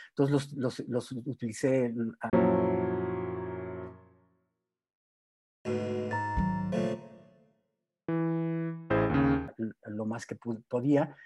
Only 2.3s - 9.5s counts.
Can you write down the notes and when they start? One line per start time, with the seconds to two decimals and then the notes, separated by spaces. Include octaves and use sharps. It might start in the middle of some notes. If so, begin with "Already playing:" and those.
2.33 F#2 A#2 F3 F#3 C#4 E4
5.65 D2 G#2 B2
6.11 G#2 A#5 A6
6.37 D#3 F#3
6.72 A#2 C#3 A3 C5
8.08 E3
8.90 A1 E4 G#4 C5 G6
9.10 D#2 C#3